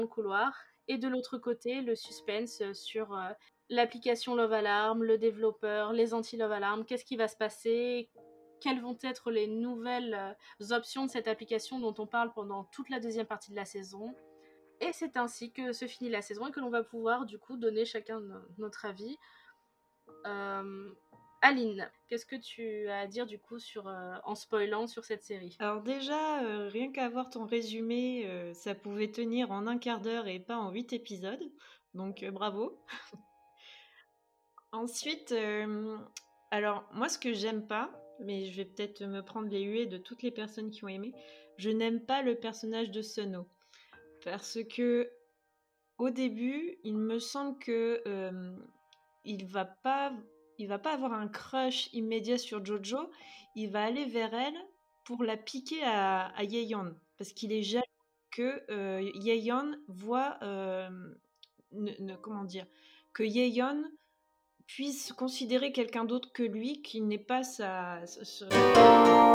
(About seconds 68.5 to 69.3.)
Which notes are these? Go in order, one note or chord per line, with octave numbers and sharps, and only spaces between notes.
B3 F#4 G4 C#5 D5
A#3 C4 D4 F4 G4 A4
F4 A#4